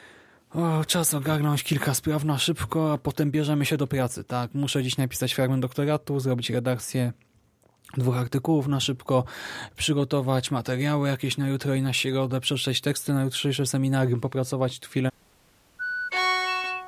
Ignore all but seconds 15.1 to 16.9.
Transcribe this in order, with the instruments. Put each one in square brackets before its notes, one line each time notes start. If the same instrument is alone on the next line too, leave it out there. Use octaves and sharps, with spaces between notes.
[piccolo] F#6
[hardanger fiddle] F#4 C#6 [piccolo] C#7
[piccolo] E7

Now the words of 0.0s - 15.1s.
O, czas ogarnąć kilka spraw na szybko, a potem bierzemy się do pracy. Tak, muszę dziś napisać fragment doktoratu, zrobić redakcję dwóch artykułów na szybko, przygotować materiały jakieś na jutro i na środę, przeczytać teksty na jutrzejsze seminarium, popracować chwilę